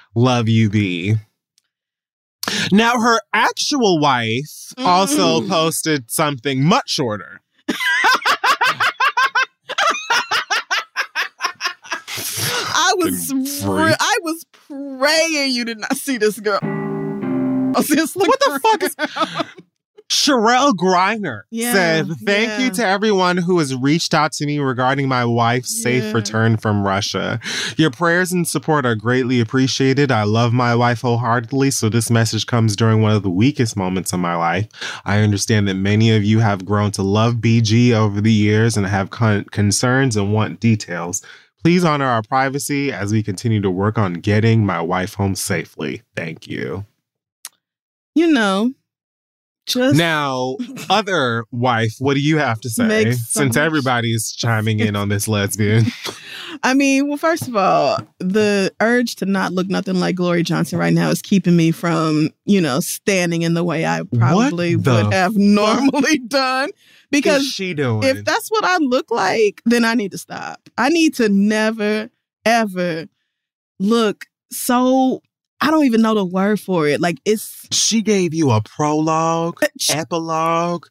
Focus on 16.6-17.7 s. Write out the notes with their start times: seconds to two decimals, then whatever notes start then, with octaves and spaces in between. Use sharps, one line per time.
16.62 D#3 G#3 C#4 G4
17.22 C3 G3 C4 F4